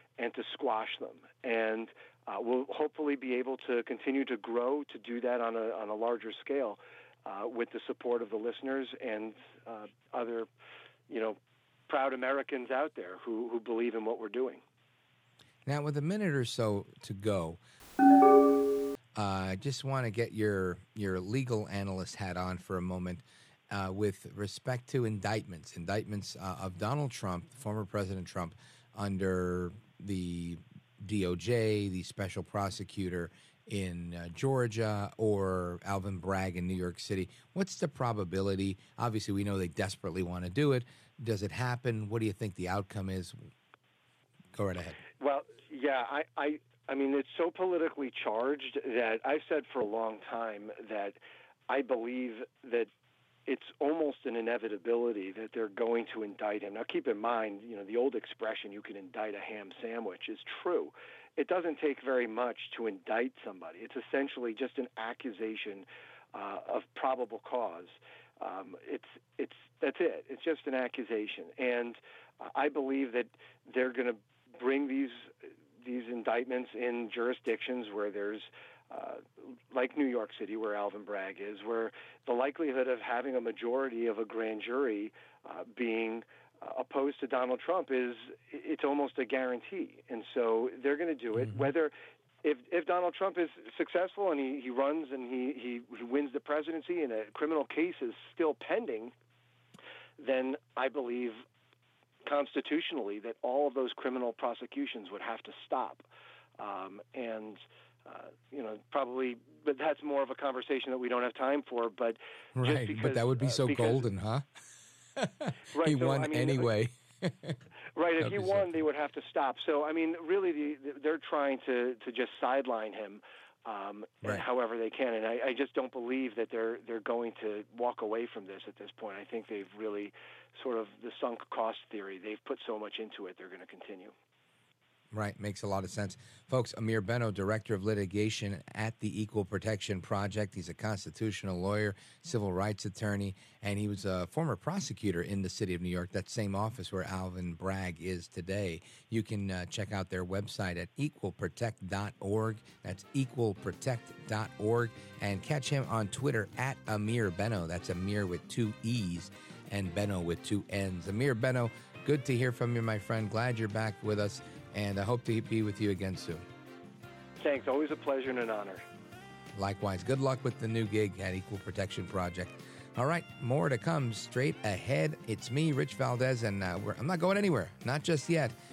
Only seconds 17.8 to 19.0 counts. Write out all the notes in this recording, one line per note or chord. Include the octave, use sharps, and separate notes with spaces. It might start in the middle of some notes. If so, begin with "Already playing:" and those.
C#4
D5
G#4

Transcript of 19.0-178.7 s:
uh, I just want to get your your legal analyst hat on for a moment. Uh, with respect to indictments, indictments uh, of Donald Trump, former President Trump, under the DOJ, the special prosecutor in uh, Georgia, or Alvin Bragg in New York City. What's the probability? Obviously, we know they desperately want to do it. Does it happen? What do you think the outcome is? Go right ahead. Well, yeah, I, I, I mean, it's so politically charged that I've said for a long time that I believe that it's almost an inevitability that they're going to indict him. Now, keep in mind, you know, the old expression, you can indict a ham sandwich, is true. It doesn't take very much to indict somebody. It's essentially just an accusation uh, of probable cause. Um, it's it's that's it. It's just an accusation, and I believe that they're going to bring these these indictments in jurisdictions where there's uh, like New York City, where Alvin Bragg is, where the likelihood of having a majority of a grand jury uh, being uh, opposed to Donald Trump is it's almost a guarantee, and so they're going to do it. Mm-hmm. Whether if if Donald Trump is successful and he, he runs and he, he he wins the presidency and a criminal case is still pending, then I believe constitutionally that all of those criminal prosecutions would have to stop. Um, and uh, you know, probably, but that's more of a conversation that we don't have time for. But Right, because, but that would be uh, so because- golden, huh? Right, he so, won I mean, anyway. Right, if he won, they would have to stop. So, I mean, really, the, they're trying to to just sideline him, um, Right. however they can. And I, I just don't believe that they're they're going to walk away from this at this point. I think they've really sort of the sunk cost theory. They've put so much into it. They're going to continue. Right, makes a lot of sense. Folks, Ameer Benno, Director of Litigation at the Equal Protection Project. He's a constitutional lawyer, civil rights attorney, and he was a former prosecutor in the city of New York, that same office where Alvin Bragg is today. You can uh, check out their website at equalprotect.org. That's equalprotect.org. And catch him on Twitter at Ameer Benno. That's Ameer with two E's and Benno with two N's. Ameer Benno, good to hear from you, my friend. Glad you're back with us, and I hope to be with you again soon. Thanks. Always a pleasure and an honor. Likewise, good luck with the new gig at Equal Protection Project. All right, more to come straight ahead. It's me, Rich Valdes, and uh, we're, I'm not going anywhere, not just yet.